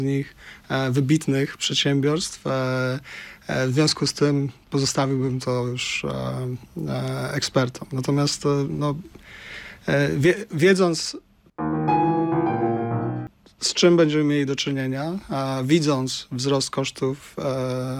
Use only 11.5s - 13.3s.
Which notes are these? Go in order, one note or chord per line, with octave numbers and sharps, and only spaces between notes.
D#2
D#3
C#2 G#5
E3
E3
C#2
A#2 G5
A#2
A#2
B1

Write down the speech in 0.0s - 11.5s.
nich e, wybitnych przedsiębiorstw. E, w związku z tym pozostawiłbym to już ekspertom. Natomiast no, wiedząc